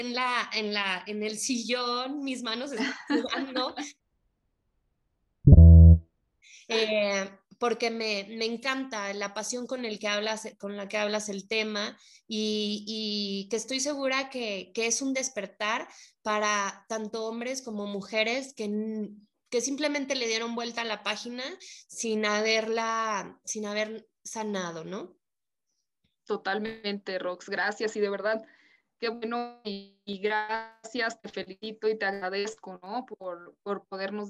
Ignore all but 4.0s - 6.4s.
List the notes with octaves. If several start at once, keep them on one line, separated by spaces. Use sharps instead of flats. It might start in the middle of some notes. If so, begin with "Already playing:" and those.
C#3
F2
E2